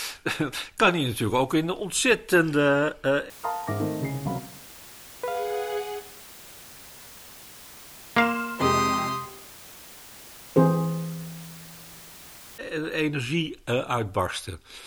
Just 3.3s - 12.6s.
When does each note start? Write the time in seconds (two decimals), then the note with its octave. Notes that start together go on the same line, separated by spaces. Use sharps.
3.44 F5 A5 A#5 C6 D#6 F6
3.67 G#2 E5 D6 A#6
3.80 D#3 A3 C4 D#4
4.01 C2 C#3 G#4 C7
4.25 C#2 C3 F#3 F5 B5
5.23 G#4 B4 F5 F#5
8.16 A#3 F5 C6 F6 E7
8.60 F2 C3 G#3 G4 C6 D#6
10.56 E3 C4 G#4 C5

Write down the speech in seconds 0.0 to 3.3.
kan hij natuurlijk ook in de ontzettende